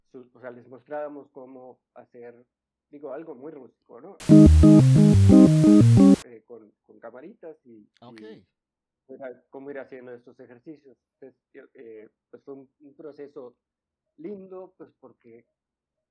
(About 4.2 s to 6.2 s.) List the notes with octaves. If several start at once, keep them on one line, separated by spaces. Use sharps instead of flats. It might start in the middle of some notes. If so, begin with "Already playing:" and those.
D#3 G#3 D#4
D#2
D#3 G#3 D#4
C3
D#3 G#3
G2
G3 C4 D#4
D#3
G#3 D#4
A#2
G3 C#4